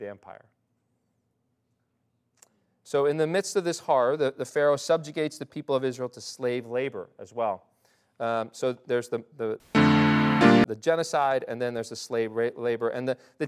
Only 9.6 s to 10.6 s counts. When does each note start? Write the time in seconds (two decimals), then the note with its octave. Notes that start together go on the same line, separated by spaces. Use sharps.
9.75 F2 D3 A3
10.41 A#2 G3 A#3 D4 F4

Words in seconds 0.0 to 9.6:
the empire. So, in the midst of this horror, the, the Pharaoh subjugates the people of Israel to slave labor as well. Um, so, there's the, the,